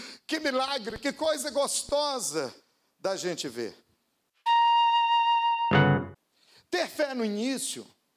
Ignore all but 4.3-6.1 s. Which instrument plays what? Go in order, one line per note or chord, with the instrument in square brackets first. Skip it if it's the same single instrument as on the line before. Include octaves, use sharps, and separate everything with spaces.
[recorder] A#5
[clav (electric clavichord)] G1 C#3 F#5